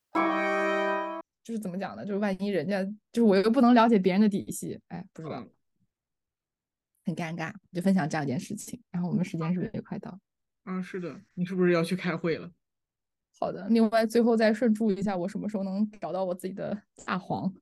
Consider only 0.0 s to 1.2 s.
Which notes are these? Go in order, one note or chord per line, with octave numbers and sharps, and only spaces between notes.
G3 E4 D#5 G5 C#6 D6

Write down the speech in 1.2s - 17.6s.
就是怎么讲呢？就是万一人家就是我又不能了解别人的底细，哎，不知道，嗯很尴尬，就分享这样一件事情。然后我们时间是不是也快到？啊，是的，你是不是要去开会了？好的，另外最后再顺祝一下，我什么时候能找到我自己的大黄？